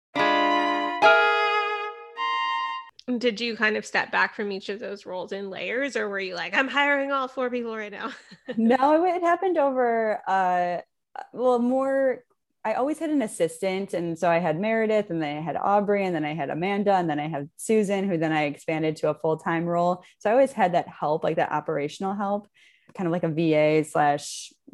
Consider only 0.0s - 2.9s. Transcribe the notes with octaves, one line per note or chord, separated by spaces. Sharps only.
G#3 D4 F4 B5
G#4 A#4 E5 G#5
A#5 C6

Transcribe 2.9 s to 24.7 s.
Did you kind of step back from each of those roles in layers, or were you like, I'm hiring all four people right now? no, it happened over, uh, well, more. I always had an assistant, and so I had Meredith, and then I had Aubrey, and then I had Amanda, and then I had Susan, who then I expanded to a full time role. So I always had that help, like that operational help kind of like a VA slash,